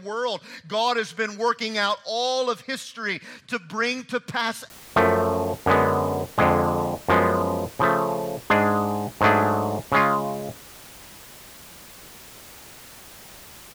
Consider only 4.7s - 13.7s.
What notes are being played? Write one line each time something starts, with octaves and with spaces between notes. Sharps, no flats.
F#2 F3 A3
F#2 D3 G#3 B3
F2 D3 G#3
F#2 F3 G#3 B3
C#3 F3 A3
G#2 G#3 D4 G#4
G#2 F#3 A3 D4 G#4
C#3 G#3 C#4 F4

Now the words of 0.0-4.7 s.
world. God has been working out all of history to bring to pass